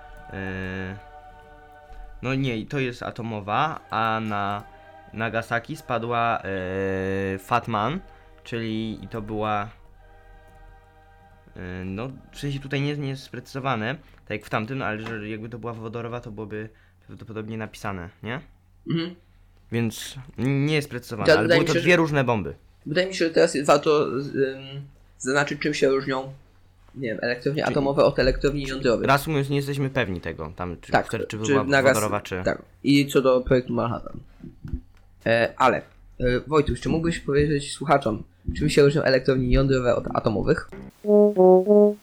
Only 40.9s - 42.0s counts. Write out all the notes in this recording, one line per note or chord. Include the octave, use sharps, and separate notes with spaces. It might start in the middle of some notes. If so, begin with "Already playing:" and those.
G#3
F#3
G#3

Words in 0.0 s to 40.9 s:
E, no nie, to jest atomowa, a na Nagasaki spadła e, Fatman, czyli i to była... No, w sensie tutaj nie, nie jest sprecyzowane, tak jak w tamtym, ale że jakby to była wodorowa, to byłoby prawdopodobnie napisane, nie? Mhm. Więc nie jest sprecyzowane, Ja- ale były to się, że- dwie różne bomby. Wydaje mi się, że teraz warto ym, zaznaczyć, czym się różnią, nie wiem, elektrownie atomowe od elektrowni jądrowych. Reasumując, nie jesteśmy pewni tego, tam czy, tak, czy, czy była wodorowa, czy... Tak, i co do projektu Manhattan. E, ale, e, Wojtuś, czy mógłbyś powiedzieć słuchaczom, czym się różnią elektrownie jądrowe od atomowych?